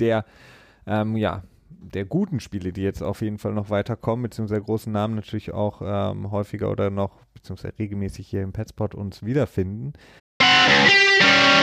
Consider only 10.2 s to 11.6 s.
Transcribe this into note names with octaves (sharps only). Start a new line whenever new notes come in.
C4 F#5
C#2
G4
G3 C#4